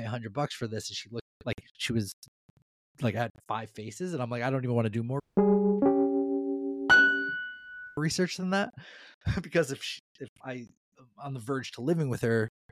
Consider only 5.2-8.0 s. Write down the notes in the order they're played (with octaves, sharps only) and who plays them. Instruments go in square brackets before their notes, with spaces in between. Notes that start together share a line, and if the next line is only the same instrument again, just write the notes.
[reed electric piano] G3 G#4
C#4 G4
[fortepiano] F#6